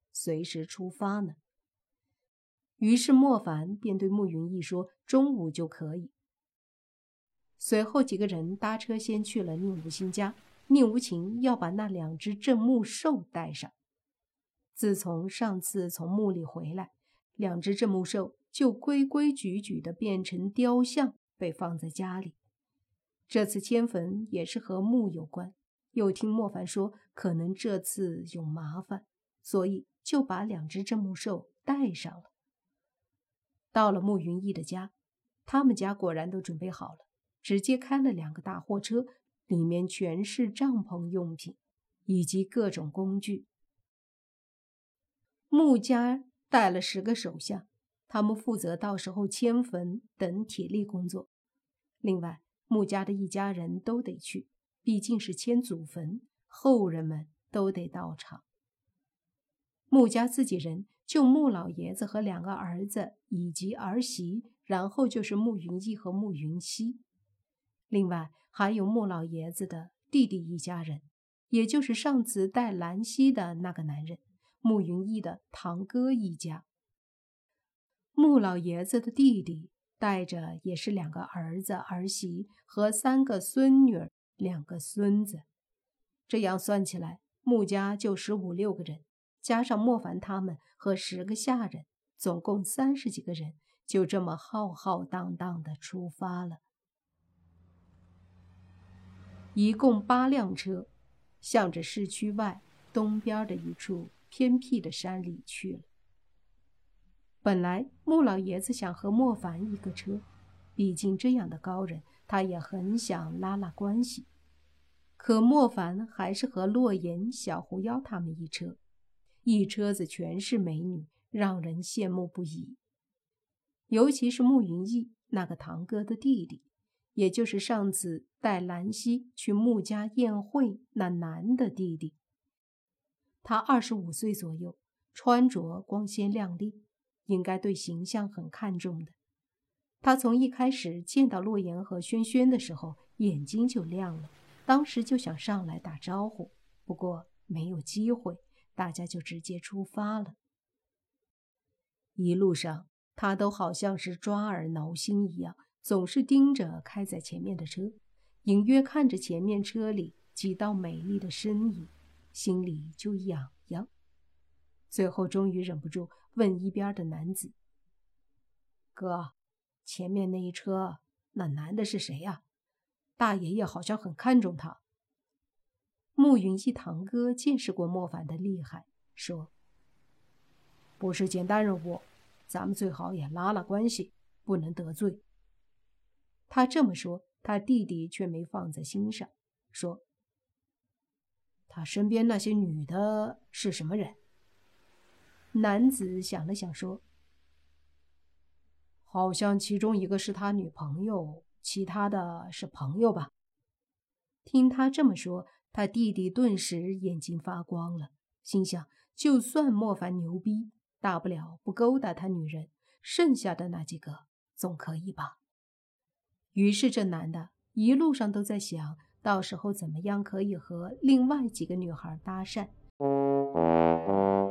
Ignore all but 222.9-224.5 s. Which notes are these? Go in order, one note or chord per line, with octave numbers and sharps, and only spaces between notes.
C#3
E2
G2